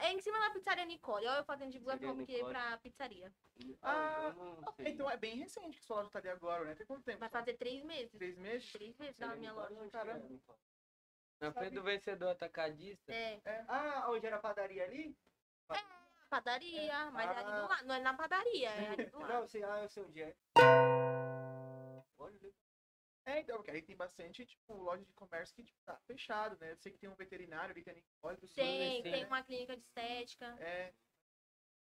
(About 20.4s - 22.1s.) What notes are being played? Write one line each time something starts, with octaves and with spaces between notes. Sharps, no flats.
C3 B4 A#5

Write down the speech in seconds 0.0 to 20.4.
É em cima da pizzaria Nicole. Olha eu fazendo divulgação aqui pra pizzaria. Ah, eu sei. Então é bem recente que sua loja tá ali agora, né? Tem quanto tempo? Vai fazer três meses. Três meses? Três meses da minha loja. é, Caramba. Na frente do vencedor atacadista. É, Ah, onde era a padaria ali? Padaria, mas é ali Ah. do lado. Não é na padaria, é ali do Não, lado. eu sei, ah, eu sei onde é.